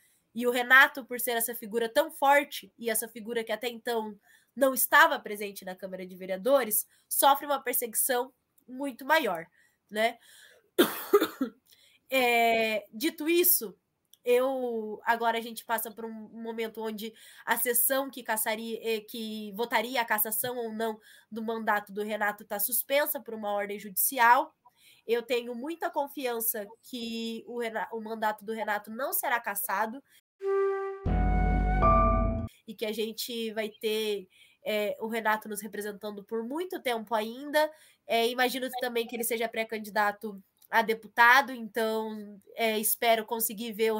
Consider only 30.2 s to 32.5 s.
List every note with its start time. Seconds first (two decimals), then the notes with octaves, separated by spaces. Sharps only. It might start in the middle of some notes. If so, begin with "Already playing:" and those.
30.42 G4
31.06 G1 E2 E3 G#3 F#5
31.82 E2 A2 A#3 E5 D6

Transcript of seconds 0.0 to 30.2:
E o Renato, por ser essa figura tão forte e essa figura que até então não estava presente na Câmara de Vereadores, sofre uma perseguição muito maior, né? É, dito isso, eu agora a gente passa por um momento onde a sessão que caçaria, eh, que votaria a cassação ou não do mandato do Renato está suspensa por uma ordem judicial. Eu tenho muita confiança que o, Renato, o mandato do Renato não será cassado